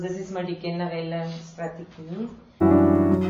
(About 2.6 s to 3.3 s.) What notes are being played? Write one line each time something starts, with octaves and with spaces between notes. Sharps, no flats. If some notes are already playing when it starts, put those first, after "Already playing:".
Already playing: F#2 E3 G3 E4 F#4
D4
F#3